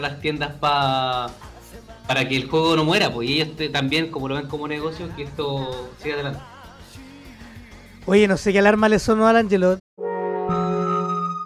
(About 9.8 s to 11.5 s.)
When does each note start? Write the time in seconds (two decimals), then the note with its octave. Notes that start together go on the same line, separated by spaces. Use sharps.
10.00 F#3 G#4 A#4
10.49 F3 D#6 E6